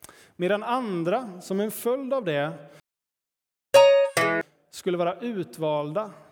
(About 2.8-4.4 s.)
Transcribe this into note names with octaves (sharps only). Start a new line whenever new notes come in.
C#5 D#5 A#5
E3 G#3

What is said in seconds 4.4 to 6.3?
skulle vara utvalda